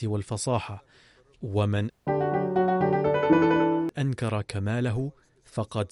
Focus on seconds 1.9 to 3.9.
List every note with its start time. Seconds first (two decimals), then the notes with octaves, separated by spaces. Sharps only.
2.07 D3 G4
2.21 F#4
2.32 F#3 G4
2.56 F#3 F#4
2.68 F#4
2.80 D3 G4
2.93 G4
3.04 D4 A4
3.14 B4
3.23 A4
3.30 E3 B4
3.42 A4
3.50 D4 B4
3.60 A4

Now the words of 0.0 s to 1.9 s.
والفصاحة ومن